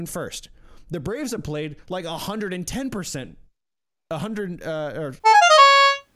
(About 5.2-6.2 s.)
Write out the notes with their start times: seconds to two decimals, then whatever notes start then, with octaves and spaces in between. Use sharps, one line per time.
5.25 A4
5.33 G#5
5.42 F5
5.50 D#5
5.58 C#5